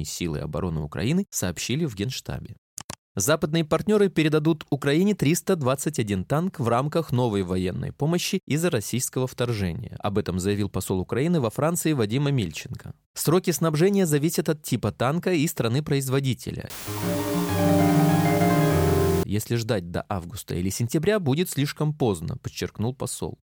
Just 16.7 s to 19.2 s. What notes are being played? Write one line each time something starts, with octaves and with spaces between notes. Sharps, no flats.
G#2 D6
A#5
A#1
D6
A#1 A#5
D6
F3 A#5
G2 G#5
G#1 G5
D#5
G#1 F5
G5
D#3
G5
G#2 G#5
D#5
A#1 F5
A#1 F5
C5
D#3
G#4
F2 G4
F1